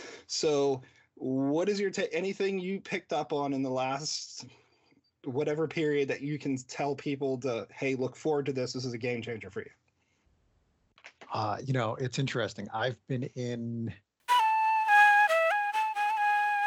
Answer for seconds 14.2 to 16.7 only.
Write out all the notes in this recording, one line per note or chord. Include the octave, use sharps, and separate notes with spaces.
B5
A5
A5
G#5
E5
G#5
A5
G#5
A5
G#5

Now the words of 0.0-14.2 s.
So, what is your take? Anything you picked up on in the last whatever period that you can tell people to, hey, look forward to this. This is a game changer for you. Uh, you know, it's interesting. I've been in